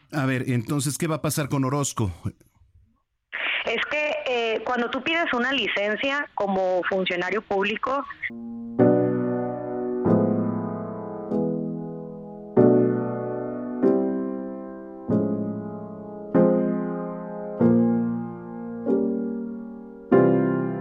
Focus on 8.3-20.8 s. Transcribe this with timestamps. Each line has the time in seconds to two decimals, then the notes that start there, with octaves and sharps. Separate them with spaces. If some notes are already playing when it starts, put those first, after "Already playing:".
Already playing: A#2
8.79 B2 F#3 B3 D4
10.05 A2 F3 G#3 B3
11.30 E3 G#3 B3
12.57 B2 F#3 A3 D4
13.82 G3 C4 E4
15.08 A2 F3 G#3 C#4
16.35 F3 G#3 C4
17.60 A#2 F3 A#3
18.86 G3 A#3 C#4
20.11 C3 E3 G3 C4 F4